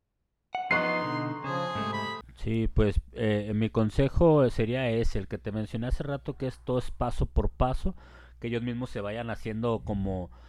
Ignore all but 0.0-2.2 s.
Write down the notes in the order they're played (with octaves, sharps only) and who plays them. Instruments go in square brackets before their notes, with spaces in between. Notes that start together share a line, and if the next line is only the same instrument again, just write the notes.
[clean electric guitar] F#5
[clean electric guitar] F3 B3 D#5 [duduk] D#4 [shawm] C6 [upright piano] C#6 F#6 C7
[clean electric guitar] B2 D3
[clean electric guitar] C#3 [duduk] F3 [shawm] G#4
[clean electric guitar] G#2 A3 [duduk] C3
[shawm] B5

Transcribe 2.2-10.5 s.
Sí, pues eh, mi consejo sería ese, el que te mencioné hace rato, que esto es paso por paso, que ellos mismos se vayan haciendo como